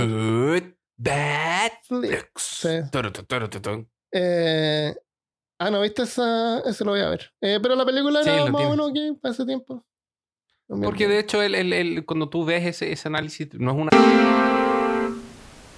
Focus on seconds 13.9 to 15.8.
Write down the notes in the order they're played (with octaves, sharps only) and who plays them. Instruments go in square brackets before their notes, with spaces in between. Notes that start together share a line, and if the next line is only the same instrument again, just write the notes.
[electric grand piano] A3 A#3 C4 G4 C5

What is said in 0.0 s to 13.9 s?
Good Bad. Flicks. Sí. Turu, tu, tu. Eh, ah, no, ¿viste esa? Ese lo voy a ver. Eh, pero la película Sí, era lo más o menos que para ese tiempo. Porque de hecho, el, el- el- cuando tú ves ese, ese análisis, no es un